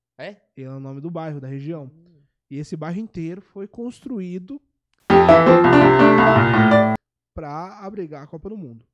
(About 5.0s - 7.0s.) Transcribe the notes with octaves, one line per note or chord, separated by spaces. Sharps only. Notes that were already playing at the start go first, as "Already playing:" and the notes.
F2 G4
E3 E4
F3 C4
C2
D4
C3
A3 D4
C2
E4
A#2
A2
A2 D5